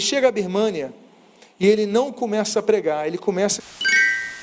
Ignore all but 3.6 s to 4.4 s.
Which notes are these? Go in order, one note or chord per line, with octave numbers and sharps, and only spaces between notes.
G6 A#6 B6 C#7 F#7